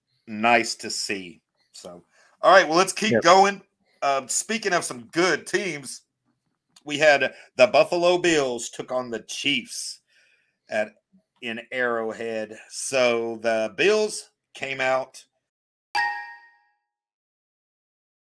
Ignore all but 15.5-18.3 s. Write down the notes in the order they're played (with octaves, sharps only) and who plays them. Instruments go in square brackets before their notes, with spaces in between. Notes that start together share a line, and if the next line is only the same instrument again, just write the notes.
[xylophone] G#5 A#5 G#6 A#6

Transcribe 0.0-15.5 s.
nice to see. So, all right, well, let's keep yep. going. Um, speaking of some good teams, we had the Buffalo Bills took on the Chiefs at in Arrowhead. So the Bills came out